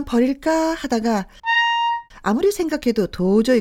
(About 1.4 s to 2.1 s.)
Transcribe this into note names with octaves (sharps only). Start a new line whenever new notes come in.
A#5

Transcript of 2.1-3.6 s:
아무리 생각해도 도저히